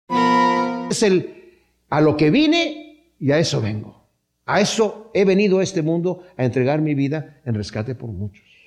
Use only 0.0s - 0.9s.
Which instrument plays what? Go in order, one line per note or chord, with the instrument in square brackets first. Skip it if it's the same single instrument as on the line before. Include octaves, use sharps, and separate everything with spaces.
[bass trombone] F3 [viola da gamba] B3 A#4 [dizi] B5